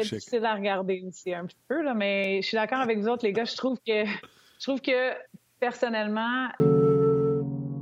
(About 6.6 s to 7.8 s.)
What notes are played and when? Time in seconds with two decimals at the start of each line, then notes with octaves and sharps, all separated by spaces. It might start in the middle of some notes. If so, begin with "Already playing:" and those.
Already playing: D#2 C#3 F#3 A4